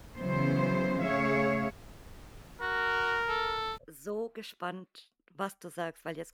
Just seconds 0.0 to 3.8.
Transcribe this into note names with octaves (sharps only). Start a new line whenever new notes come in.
C#3 E3 F#3 B3 C5
C#3 A3 G#4 C#5 E5 F5
F#4 A#4
A4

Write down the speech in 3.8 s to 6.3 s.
so gespannt, was du sagst, weil jetzt